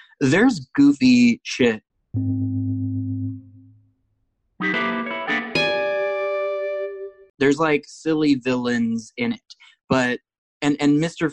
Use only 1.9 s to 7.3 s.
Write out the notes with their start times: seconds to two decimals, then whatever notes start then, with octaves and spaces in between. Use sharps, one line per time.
2.14 G#2 C4
4.60 F#3 D#4 G4
4.74 A#3 E4 G4 A4 B4 C5
5.06 E4 C#5
5.27 A#3 B3 D4 G#4 A4 G5
5.55 G4 D5 G#5